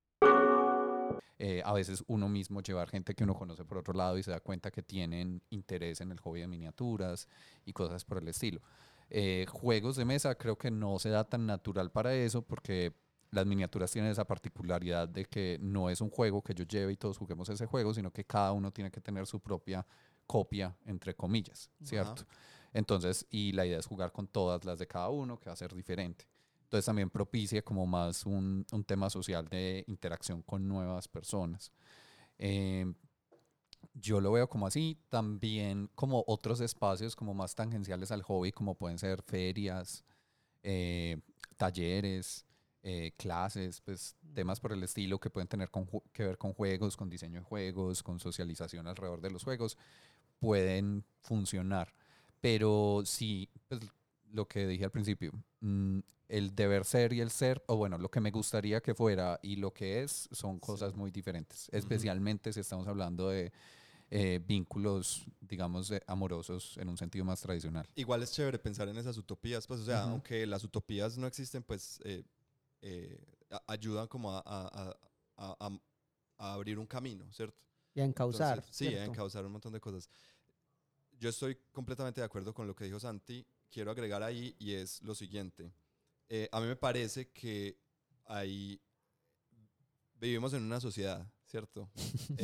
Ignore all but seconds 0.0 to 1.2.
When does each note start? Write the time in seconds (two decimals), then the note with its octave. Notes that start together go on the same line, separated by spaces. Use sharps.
0.22 B3 C#4 F#4 G#4 D6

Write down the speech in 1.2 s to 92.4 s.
eh, a veces uno mismo llevar gente que uno conoce por otro lado y se da cuenta que tienen interés en el hobby de miniaturas y cosas por el estilo. Eh, juegos de mesa creo que no se da tan natural para eso porque las miniaturas tienen esa particularidad de que no es un juego que yo lleve y todos juguemos ese juego, sino que cada uno tiene que tener su propia copia, entre comillas, ¿cierto? Entonces, y la idea es jugar con todas las de cada uno, que va a ser diferente. Entonces también propicia como más un, un tema social de interacción con nuevas personas. Eh, yo lo veo como así, también como otros espacios como más tangenciales al hobby, como pueden ser ferias, eh, talleres, eh, clases, pues temas por el estilo que pueden tener con que ver con juegos, con diseño de juegos, con socialización alrededor de los juegos, pueden funcionar. Pero sí, pues lo que dije al principio, mm, el deber ser y el ser, o bueno, lo que me gustaría que fuera y lo que es, son cosas muy diferentes, especialmente si estamos hablando de eh, vínculos, digamos, de- amorosos en un sentido más tradicional. Igual es chévere pensar en esas utopías, pues, o sea, Ujú. aunque las utopías no existen, pues eh, eh, a- ayudan como a, a- a- a- abrir un camino, ¿cierto? Y a encauzar. Entonces, sí, a encauzar un montón de cosas. Yo estoy completamente de acuerdo con lo que dijo Santi. Quiero agregar ahí y es lo siguiente. Eh, a mí me parece que ahí vivimos en una sociedad, ¿cierto?